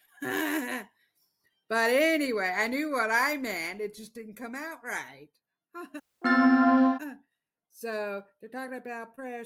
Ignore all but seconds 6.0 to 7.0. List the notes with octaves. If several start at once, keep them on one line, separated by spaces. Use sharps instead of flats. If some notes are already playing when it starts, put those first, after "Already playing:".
B3 C4 F4 F6 A6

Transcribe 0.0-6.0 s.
but anyway, I knew what I meant. It just didn't come out right.